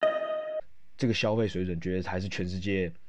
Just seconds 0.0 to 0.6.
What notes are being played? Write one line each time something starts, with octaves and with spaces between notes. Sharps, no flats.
D#5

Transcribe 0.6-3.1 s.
这个消费水准，觉得还是全世界。